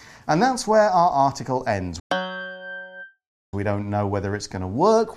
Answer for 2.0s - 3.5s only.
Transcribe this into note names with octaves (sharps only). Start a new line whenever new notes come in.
F#3 G6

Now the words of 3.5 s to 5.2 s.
We don't know whether it's going to work.